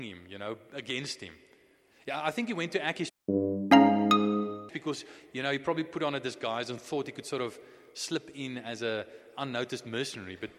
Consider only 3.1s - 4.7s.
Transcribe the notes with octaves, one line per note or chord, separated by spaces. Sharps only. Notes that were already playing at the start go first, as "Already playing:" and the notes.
G2
G#2 C#4 F5 A#5
D#6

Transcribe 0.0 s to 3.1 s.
him, you know, against him. Yeah, I think he went to Achish